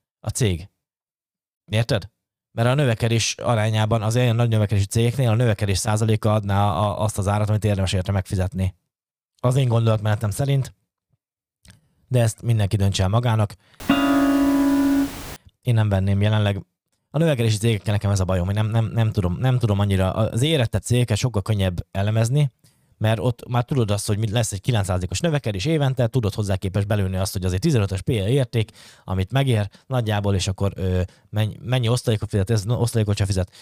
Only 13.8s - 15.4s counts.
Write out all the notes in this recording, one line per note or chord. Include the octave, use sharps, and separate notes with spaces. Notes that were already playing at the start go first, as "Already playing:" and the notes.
C#4 D4 E4 F5 D#6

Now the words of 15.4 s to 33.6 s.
Én nem venném jelenleg. A növekedési cégekkel nekem ez a bajom, hogy nem, nem, nem, tudom, nem tudom annyira. Az érettett cégeket sokkal könnyebb elemezni, mert ott már tudod azt, hogy lesz egy 9%-os növekedés évente, tudod hozzá képes belőni azt, hogy azért 15-ös PL érték, amit megér nagyjából, és akkor ö, mennyi, mennyi osztalékot fizet, ez osztalékot sem fizet.